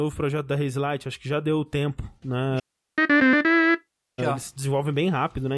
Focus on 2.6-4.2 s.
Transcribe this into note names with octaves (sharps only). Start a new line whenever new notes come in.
D#4
D4
C4
D4
E4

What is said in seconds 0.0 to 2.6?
novo projeto da Haze Light. Acho que já deu tempo, né?